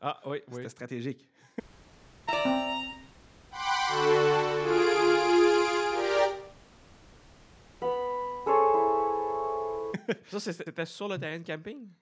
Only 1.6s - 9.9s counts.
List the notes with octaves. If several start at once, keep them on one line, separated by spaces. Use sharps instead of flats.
D5 E5 A#5
C4
F#5 G5 B5 C6 D6
D3 F#4 A4
F4 G#4 D7
G4 A#4 D5
B3 B5
G#4 A4 C5 C#5
E4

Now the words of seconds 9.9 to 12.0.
Ça, c'était sur le terrain de camping?